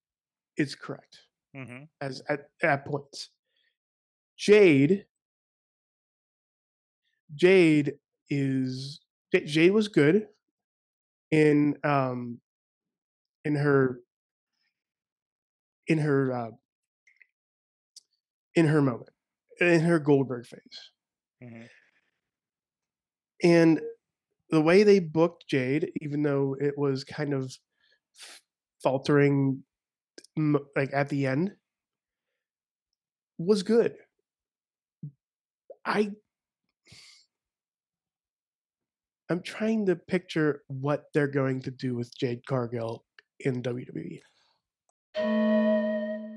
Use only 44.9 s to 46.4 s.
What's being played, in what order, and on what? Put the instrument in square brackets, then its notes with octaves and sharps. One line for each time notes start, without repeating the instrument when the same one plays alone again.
[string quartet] A3 B4 [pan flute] D#5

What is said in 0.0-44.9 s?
it's correct. Mm-hmm. as at, at points. Jade, Jade is Jade was good in um in her in her uh, in her moment in her Goldberg phase. Mm-hmm. And the way they booked Jade, even though it was kind of faltering, like at the end, was good. I, I'm trying to picture what they're going to do with Jade Cargill in WWE.